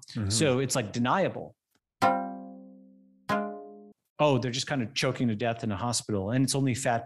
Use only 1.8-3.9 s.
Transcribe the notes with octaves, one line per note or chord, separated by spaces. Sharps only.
G3 C4 F4
G#3 D4 F4